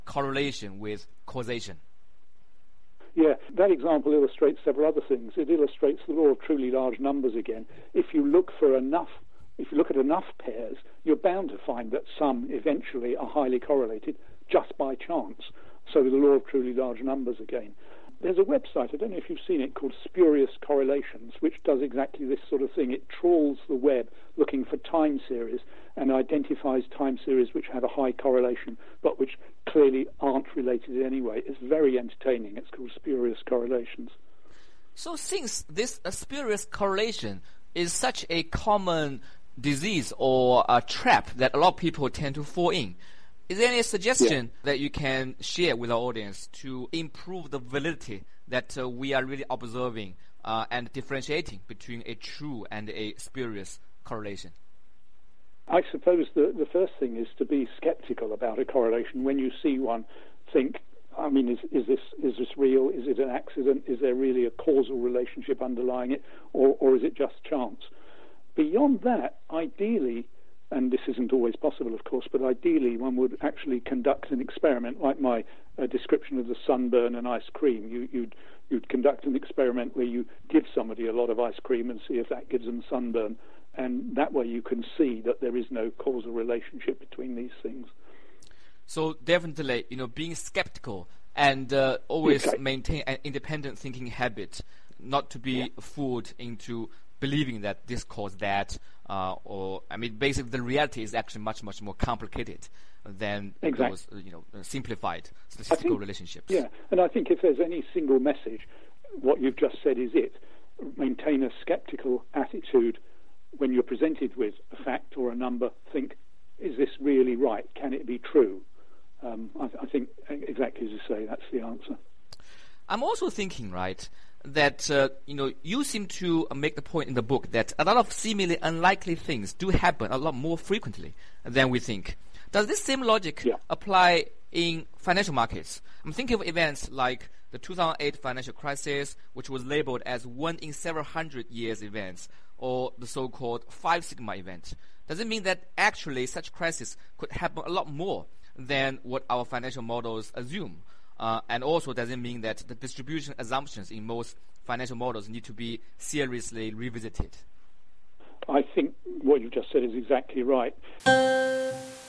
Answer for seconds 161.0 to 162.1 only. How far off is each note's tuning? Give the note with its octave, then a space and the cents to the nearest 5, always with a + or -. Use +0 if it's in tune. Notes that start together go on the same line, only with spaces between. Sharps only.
C4 +0 G5 +0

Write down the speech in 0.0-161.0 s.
correlation with causation. Yeah, that example illustrates several other things. It illustrates the law of truly large numbers again. If you look for enough if you look at enough pairs, you're bound to find that some eventually are highly correlated just by chance. So the law of truly large numbers again. There's a website, I don't know if you've seen it, called Spurious Correlations, which does exactly this sort of thing. It trawls the web looking for time series and identifies time series which have a high correlation but which clearly aren't related in any way. It's very entertaining. It's called Spurious Correlations. So, since this uh, spurious correlation is such a common disease or a trap that a lot of people tend to fall in, is there any suggestion yeah. that you can share with our audience to improve the validity that uh, we are really observing uh, and differentiating between a true and a spurious correlation? I suppose the, the first thing is to be skeptical about a correlation. When you see one, think, I mean, is, is, this, is this real? Is it an accident? Is there really a causal relationship underlying it? Or, or is it just chance? Beyond that, ideally, and this isn't always possible, of course, but ideally one would actually conduct an experiment like my uh, description of the sunburn and ice cream. You, you'd, you'd conduct an experiment where you give somebody a lot of ice cream and see if that gives them sunburn, and that way you can see that there is no causal relationship between these things. So definitely, you know, being skeptical and uh, always okay. maintain an independent thinking habit, not to be yeah. fooled into believing that this caused that, uh, or I mean, basically the reality is actually much much more complicated than exactly. those you know simplified statistical think, relationships. Yeah, and I think if there's any single message, what you've just said is it. Maintain a skeptical attitude when you're presented with a fact or a number. Think, is this really right? Can it be true? Um, I, I think exactly as you say, that's the answer. I'm also thinking, right, that uh, you know you seem to make the point in the book that a lot of seemingly unlikely things do happen a lot more frequently than we think. Does this same logic yeah. apply in financial markets? I'm thinking of events like the 2008 financial crisis, which was labeled as one in several hundred years events, or the so-called five sigma event. Does it mean that actually such crises could happen a lot more than what our financial models assume? Uh, and also doesn't mean that the distribution assumptions in most financial models need to be seriously revisited? I think what you've just said is exactly right.